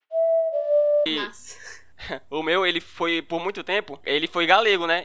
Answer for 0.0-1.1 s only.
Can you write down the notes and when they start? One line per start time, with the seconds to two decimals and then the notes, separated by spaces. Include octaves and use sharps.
0.12 E5
0.52 D5